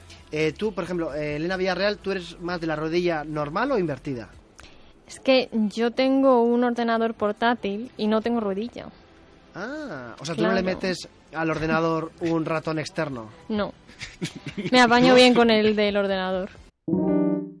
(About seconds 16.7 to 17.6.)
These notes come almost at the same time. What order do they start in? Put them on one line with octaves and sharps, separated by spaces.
E3 F#3 D#4 G4 D4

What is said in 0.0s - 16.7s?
Eh, tú, por ejemplo, eh, Elena Villarreal, ¿tú eres más de la rodilla normal o invertida? Es que yo tengo un ordenador portátil y no tengo ruedilla. Ah, o sea, tú no le metes al ordenador un ratón externo. No. Me apaño bien con el del ordenador.